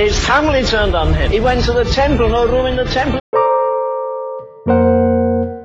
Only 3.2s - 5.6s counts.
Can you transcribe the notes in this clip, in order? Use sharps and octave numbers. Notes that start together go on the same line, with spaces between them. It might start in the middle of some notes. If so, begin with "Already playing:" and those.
A4 C5 D5 A#5 D6
F2 A#3 A#4 C5 F#5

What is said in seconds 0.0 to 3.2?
His family turned on him. He went to the temple. No room in the temple.